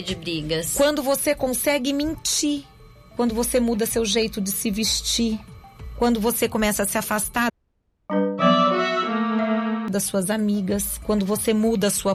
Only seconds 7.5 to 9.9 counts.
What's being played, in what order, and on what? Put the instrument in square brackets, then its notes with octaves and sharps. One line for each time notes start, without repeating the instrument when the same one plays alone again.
[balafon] G3 D4 B4
[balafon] F3 F#3 B3 [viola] D5 E5
[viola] F#4 E5
A3 A#3
[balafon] E5